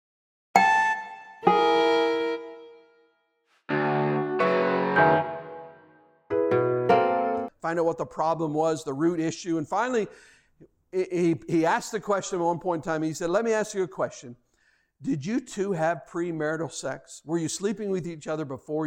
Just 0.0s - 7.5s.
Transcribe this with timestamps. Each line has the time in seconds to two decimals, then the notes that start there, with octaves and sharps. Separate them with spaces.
0.56 G5 A5
1.47 E4 G#4 A#4
3.70 D2 D4 F#4
4.40 C#3 F#3 B4 E5 C#6
4.96 F#2 D#3 B4 E5 G#5 G6
6.30 E4 G#4 B4
6.51 B2
6.89 A#3 C4 A4 A#4 F5